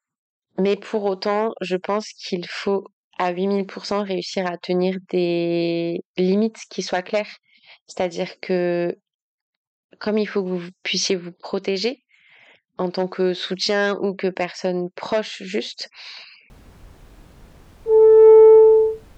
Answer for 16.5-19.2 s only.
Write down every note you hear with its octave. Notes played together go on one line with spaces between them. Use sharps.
A4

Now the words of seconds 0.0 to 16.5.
Mais pour autant, je pense qu'il faut à 8000% réussir à tenir des limites qui soient claires. C'est-à-dire que comme il faut que vous puissiez vous protéger en tant que soutien ou que personne proche juste,